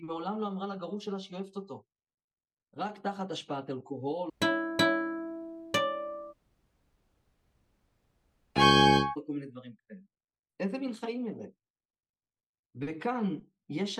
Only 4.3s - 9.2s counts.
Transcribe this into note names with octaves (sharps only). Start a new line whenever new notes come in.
E4
E4
D5
C#2 G#5 C#6 G6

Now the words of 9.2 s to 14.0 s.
או כל מיני דברים כאלה. איזה מין חיים אלה? וכאן יש